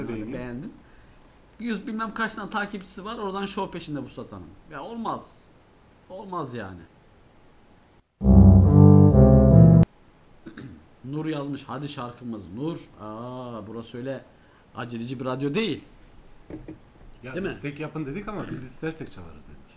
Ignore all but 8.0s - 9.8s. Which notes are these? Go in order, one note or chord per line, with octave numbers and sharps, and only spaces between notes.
C2 F#2
G2 D3
C#2 C3
A#2 E3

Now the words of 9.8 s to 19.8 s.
Nur yazmış hadi şarkımız Nur. Aa burası öyle aceleci bir radyo değil. Ya Değil mi? istek yapın dedik ama biz istersek çalarız dedik.